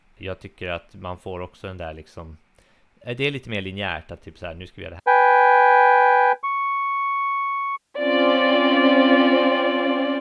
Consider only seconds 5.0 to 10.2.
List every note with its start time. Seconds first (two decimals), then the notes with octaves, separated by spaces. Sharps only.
5.07 B4 G5 G#5
6.43 C#6
8.00 C4 C#4 F4 D5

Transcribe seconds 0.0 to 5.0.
jag tycker att man får också den där liksom eh, det är lite mer linjärt att typ så här, nu ska vi göra det